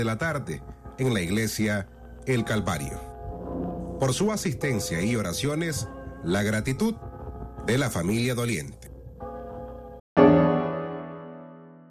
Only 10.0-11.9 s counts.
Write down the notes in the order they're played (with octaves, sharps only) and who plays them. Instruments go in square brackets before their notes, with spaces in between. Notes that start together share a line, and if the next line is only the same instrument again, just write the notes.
[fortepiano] E2 D4 G#4 C#5